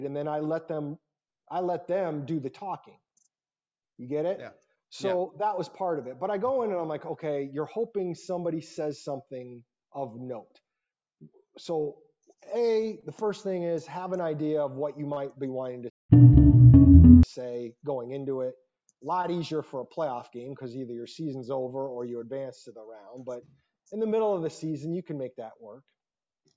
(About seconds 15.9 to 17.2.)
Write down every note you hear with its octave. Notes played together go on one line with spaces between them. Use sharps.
B2 D4
C#2 D4
B2
E2 C#4
E2
B3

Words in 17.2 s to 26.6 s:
say going into it. A lot easier for a playoff game because either your season's over or you advance to the round. But in the middle of the season, you can make that work.